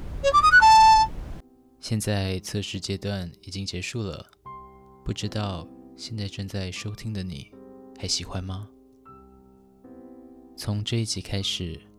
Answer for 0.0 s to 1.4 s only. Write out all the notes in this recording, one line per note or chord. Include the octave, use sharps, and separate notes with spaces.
C#5
D6
D#6
F#6
A5